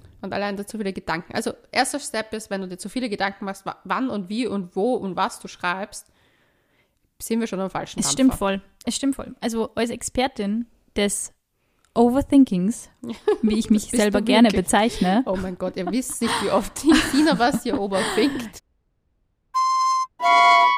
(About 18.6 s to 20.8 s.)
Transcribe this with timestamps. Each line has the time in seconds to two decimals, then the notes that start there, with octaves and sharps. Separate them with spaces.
19.54 C6
20.22 F5 B5 C#6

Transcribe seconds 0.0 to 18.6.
Und allein da zu viele Gedanken. Also, erster Step ist, wenn du dir zu viele Gedanken machst, wa- wann und wie und wo und was du schreibst, sind wir schon am falschen Es Dampfer. stimmt voll. Es stimmt voll. Also als Expertin des Overthinkings, wie ich mich selber gerne wirklich. bezeichne, Oh mein Gott, ihr wisst nicht, wie oft die Sina was hier oben winkt.